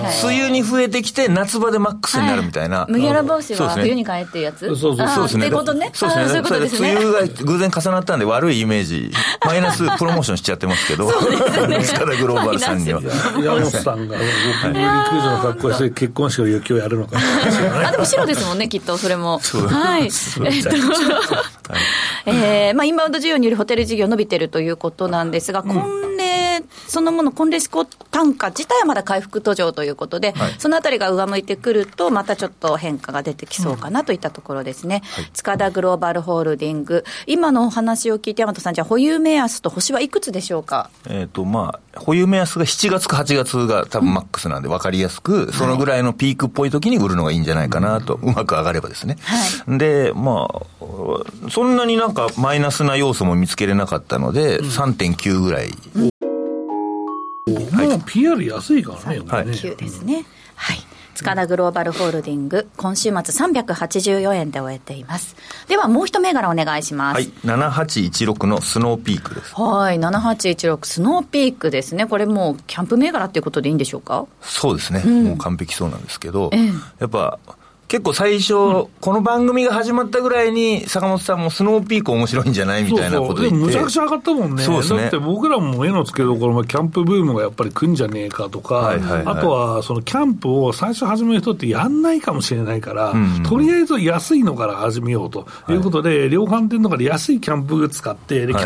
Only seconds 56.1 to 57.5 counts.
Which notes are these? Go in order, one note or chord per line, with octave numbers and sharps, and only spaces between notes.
C4 C#4 D#4 F4 A#4 C#5
D#4 F4
D#4 F4 G#4 G#5 A#5
C#6